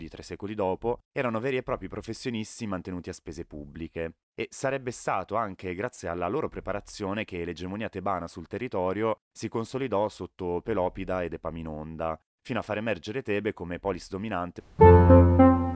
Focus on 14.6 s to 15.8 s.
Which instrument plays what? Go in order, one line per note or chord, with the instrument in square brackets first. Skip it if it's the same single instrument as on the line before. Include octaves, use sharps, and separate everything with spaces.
[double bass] F2 [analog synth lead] A4
[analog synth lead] C4
C4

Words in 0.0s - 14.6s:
di tre secoli dopo, erano veri e propri professionisti mantenuti a spese pubbliche. E sarebbe stato anche grazie alla loro preparazione che l'egemonia tebana sul territorio si consolidò sotto Pelopida ed Epaminonda, fino a far emergere Tebe come polis dominante